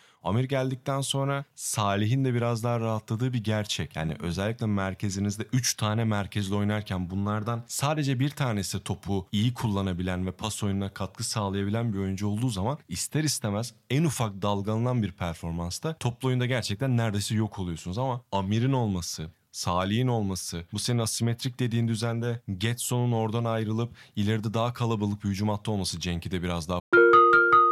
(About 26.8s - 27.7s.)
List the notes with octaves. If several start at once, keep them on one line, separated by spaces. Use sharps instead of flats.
F4 A#4 F6
D#6
F6
D#6